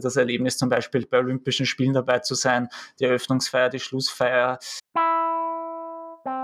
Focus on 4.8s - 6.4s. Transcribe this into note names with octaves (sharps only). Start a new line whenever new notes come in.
E4
C4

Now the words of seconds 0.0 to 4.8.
das Erlebnis zum Beispiel bei Olympischen Spielen dabei zu sein, die Eröffnungsfeier, die Schlussfeier,